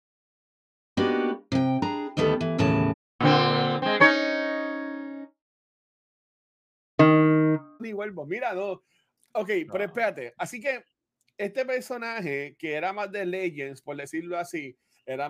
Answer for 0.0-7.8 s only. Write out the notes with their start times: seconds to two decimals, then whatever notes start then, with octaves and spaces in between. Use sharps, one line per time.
0.97 A#3 B3 D4 D#4 F#4 G4
1.52 C3 G5
1.82 D4 G#4 A#5
2.17 D2 D#3 G3 B3 A4
2.41 E3
2.58 D#2 A2 C#3 E3 A5
3.20 A#2 D3 C4
3.82 G#3 C4
4.00 C#4 D#4 C#5
6.99 D#3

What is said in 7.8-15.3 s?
ni vuelvo. Mira, no. Ok, pero espérate. Así que este personaje, que era más de Legends, por decirlo así, era